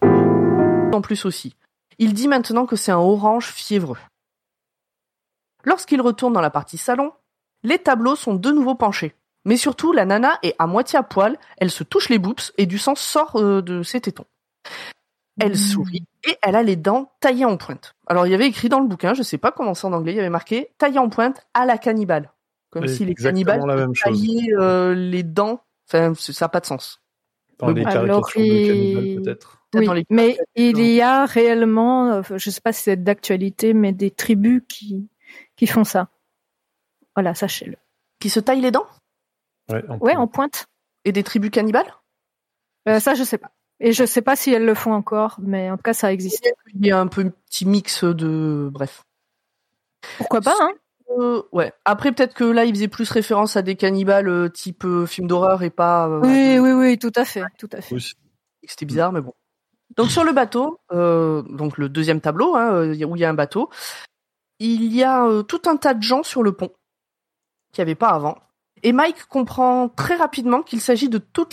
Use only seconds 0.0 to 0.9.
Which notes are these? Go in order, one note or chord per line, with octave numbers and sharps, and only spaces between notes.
A2 E3 G#3 B3 F4 G4
F4
F#4
D#4 F4